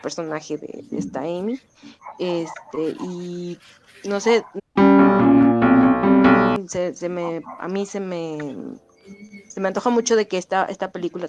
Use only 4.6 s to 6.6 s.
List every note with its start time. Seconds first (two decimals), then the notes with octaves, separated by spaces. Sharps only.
4.77 G3 C#4
4.99 B1
5.19 A#2 C#4
5.41 A#2
5.62 B1 C4
5.83 B1
6.03 G3 C4
6.24 B1